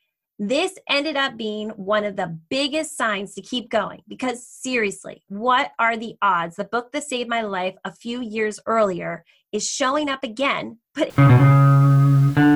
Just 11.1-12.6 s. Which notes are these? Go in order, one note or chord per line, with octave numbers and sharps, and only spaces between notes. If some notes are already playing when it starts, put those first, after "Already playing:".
C#3
B2
C#3
D3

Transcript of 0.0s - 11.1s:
This ended up being one of the biggest signs to keep going because seriously, what are the odds? The book that saved my life a few years earlier is showing up again, but